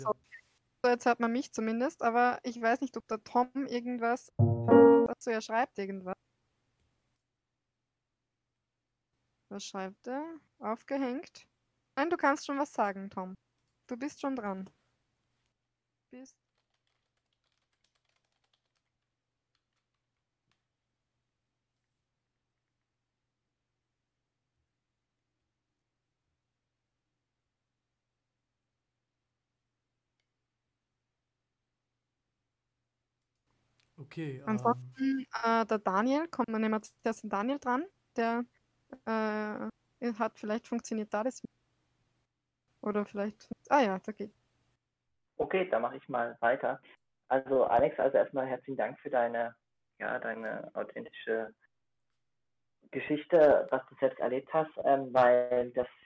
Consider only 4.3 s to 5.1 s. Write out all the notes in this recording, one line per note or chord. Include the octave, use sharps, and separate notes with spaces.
A#2
A#3 C#4 A#4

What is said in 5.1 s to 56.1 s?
Achso, er schreibt irgendwas. Was schreibt er? Aufgehängt? Nein, du kannst schon was sagen, Tom. Du bist schon dran. Bist. Okay. Ähm. Ansonsten, äh, der Daniel, kommt man nehmen wir den Daniel dran, der äh, hat vielleicht funktioniert da das oder vielleicht. Ah ja, okay. Okay, dann mache ich mal weiter. Also Alex, also erstmal herzlichen Dank für deine, ja, deine authentische Geschichte, was du selbst erlebt hast, ähm, weil das